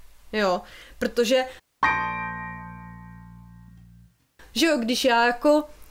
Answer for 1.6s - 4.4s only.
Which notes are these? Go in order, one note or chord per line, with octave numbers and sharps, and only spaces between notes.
A#1 A5 C6 C#6 D#6 G6 A#6 D7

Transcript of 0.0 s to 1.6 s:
jo, protože,